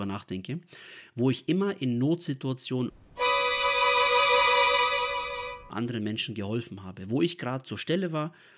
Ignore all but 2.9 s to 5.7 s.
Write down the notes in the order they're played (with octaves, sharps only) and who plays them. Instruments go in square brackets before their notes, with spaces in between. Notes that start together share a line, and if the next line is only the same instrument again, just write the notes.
[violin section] B4 C#5 B5 D6 D#6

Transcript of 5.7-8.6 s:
anderen Menschen geholfen habe, wo ich gerade zur Stelle war,